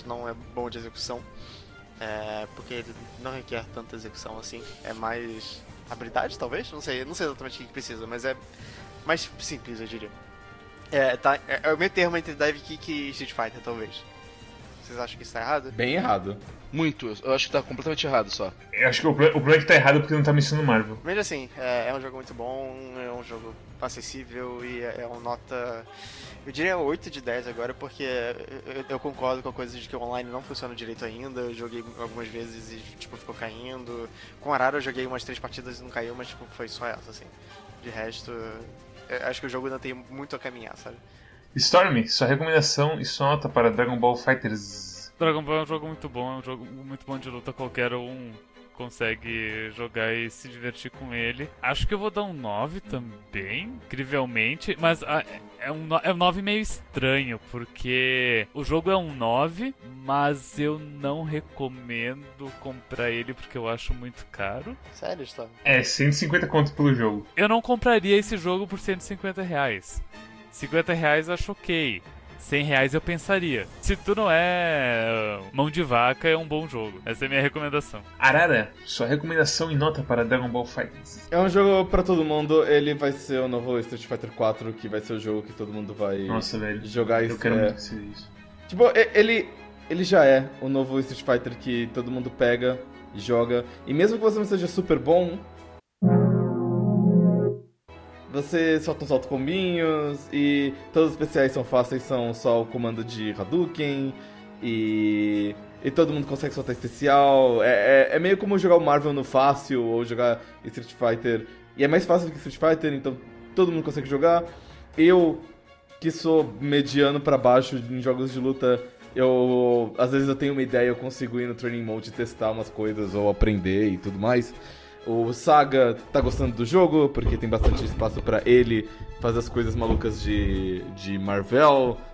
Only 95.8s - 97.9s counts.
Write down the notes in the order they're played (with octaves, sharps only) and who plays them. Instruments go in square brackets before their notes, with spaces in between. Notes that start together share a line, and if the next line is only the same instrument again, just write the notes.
[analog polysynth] B2 F3 F#3 G#3